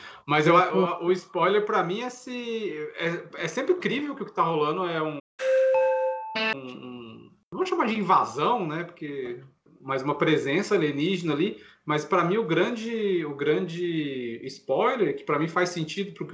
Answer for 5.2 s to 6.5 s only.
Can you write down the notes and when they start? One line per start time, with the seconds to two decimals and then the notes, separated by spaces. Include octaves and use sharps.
5.40 C5
5.74 A5
6.36 A3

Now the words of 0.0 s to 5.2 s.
Mas eu, o, o spoiler, pra mim, é, se, é, é sempre incrível que o que tá rolando é um.